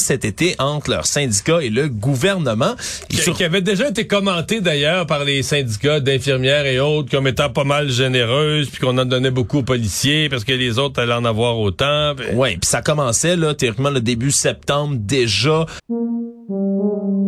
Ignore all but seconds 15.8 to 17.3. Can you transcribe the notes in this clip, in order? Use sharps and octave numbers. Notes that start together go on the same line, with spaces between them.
A#3
G3
G#3
G3